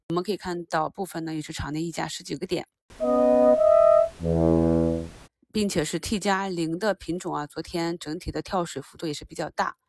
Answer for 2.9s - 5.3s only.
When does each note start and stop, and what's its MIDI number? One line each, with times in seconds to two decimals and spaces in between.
3.02 3.52 59
3.02 3.52 61
3.02 3.52 75
3.57 4.02 75
3.57 4.02 76
4.21 5.04 40